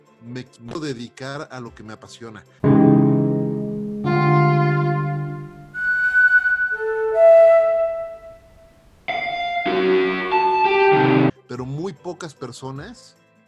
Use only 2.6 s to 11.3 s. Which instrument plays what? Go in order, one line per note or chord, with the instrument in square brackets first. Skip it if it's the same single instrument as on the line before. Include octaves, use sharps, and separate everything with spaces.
[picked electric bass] C#3 [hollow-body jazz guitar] E3 D#4 G4 [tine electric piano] G#3
[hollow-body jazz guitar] D3 G3 [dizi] F4
[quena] F#6
A4
E5
[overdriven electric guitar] F5
F#4 A#4
A5
G4
C3 D#3